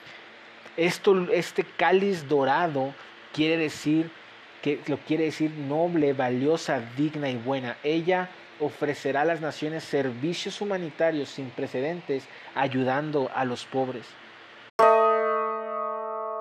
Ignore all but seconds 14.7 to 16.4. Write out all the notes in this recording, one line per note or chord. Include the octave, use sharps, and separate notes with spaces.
A3 D#5